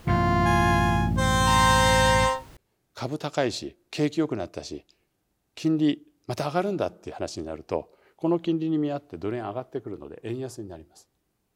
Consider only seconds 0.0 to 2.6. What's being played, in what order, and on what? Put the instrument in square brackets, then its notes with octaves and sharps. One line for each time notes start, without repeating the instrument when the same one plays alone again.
[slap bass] A1 F#2 B2 [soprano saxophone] F4
[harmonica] G#5
C4 C5
[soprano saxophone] A#5